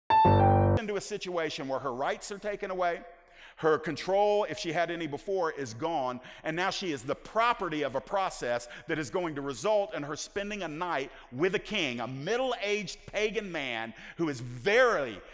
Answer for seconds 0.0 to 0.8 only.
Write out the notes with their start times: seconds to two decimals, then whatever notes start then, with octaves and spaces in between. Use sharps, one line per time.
0.10 A5
0.25 G1
0.40 G5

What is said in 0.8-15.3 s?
into a situation where her rights are taken away Her control, if she had any before, is gone, and now she is the property of a process that is going to result in her spending a night with a king, a middle aged pagan man who is very